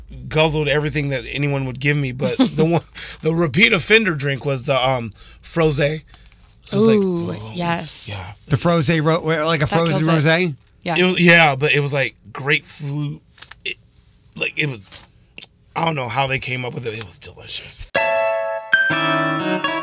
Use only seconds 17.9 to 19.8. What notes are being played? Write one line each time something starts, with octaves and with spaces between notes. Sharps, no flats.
C#5 E5 A5
G6
D#3 C#4 E4 D5 E5
F#3 D#4
E4 C#5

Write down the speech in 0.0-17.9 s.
guzzled everything that anyone would give me, but the one, the repeat offender drink was the um frosé. So it's like, Ooh, oh, yes. yeah, The frosé, ro- like a frozen kills it. rose? Yeah. it was, yeah, but it was like grapefruit. Like it was. I don't know how they came up with it. It was delicious.